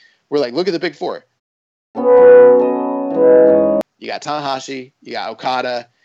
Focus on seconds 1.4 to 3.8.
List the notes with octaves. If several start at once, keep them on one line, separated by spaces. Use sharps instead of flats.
B3 C#4 G4 A4
F#3 B4 C#5
A4 D#5
E3 G#3
G#2 C#5 D#5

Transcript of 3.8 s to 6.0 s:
You got Tanahashi, you got Okada,